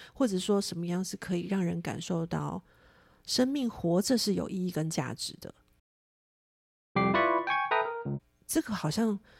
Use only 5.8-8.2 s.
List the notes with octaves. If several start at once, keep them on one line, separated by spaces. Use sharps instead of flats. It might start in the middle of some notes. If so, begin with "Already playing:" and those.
C2 F2 G3 G4 D6 C7
E4 F4 B4 D5 B5 C#6
G5 G#5 C#6 G#6
A4 B4 E5 G5 A#5 D#6
A#4
C#2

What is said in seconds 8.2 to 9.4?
这个好像